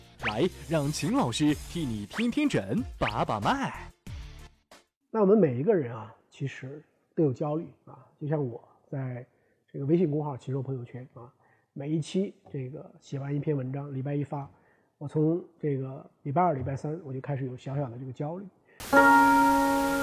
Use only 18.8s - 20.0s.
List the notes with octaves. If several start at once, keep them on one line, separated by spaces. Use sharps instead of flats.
C#4 A#4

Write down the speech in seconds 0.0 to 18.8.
来，让秦老师替你听听诊，把把脉。那我们每一个人啊，其实都有焦虑啊。就像我在这个微信公号“秦说朋友圈”啊，每一期这个写完一篇文章，礼拜一发，我从这个礼拜二、礼拜三我就开始有小小的这个焦虑